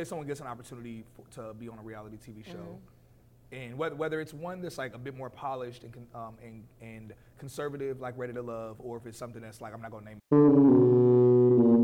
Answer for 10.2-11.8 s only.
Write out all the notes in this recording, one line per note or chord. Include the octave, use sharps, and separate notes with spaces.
D3
C#3
B2
B2
A#2